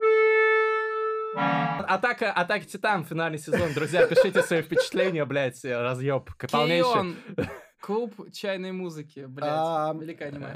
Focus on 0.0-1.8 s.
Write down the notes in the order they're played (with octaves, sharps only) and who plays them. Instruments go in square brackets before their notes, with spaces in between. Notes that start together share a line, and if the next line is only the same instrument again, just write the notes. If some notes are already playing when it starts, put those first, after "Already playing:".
[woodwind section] A4
D3 E3 F3 G3 A#3 C#4